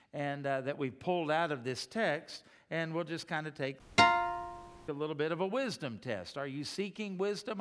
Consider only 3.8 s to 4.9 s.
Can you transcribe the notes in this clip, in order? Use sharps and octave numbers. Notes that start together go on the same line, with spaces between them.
F4 A#5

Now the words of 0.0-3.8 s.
and uh, that we've pulled out of this text, and we'll just kind of take